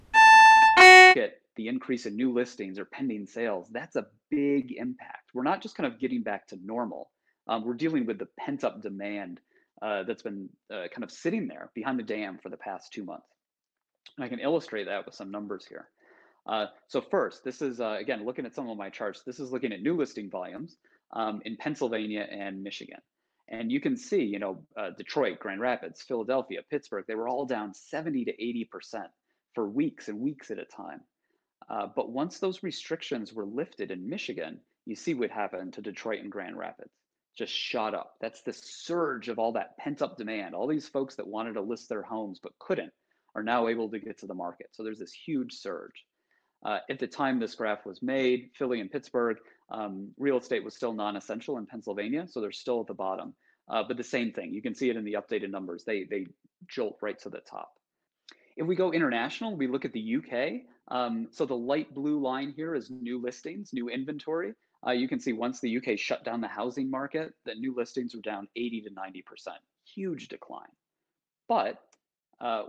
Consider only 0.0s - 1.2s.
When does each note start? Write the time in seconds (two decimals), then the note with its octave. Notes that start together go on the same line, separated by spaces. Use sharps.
0.14 A5
0.77 F#4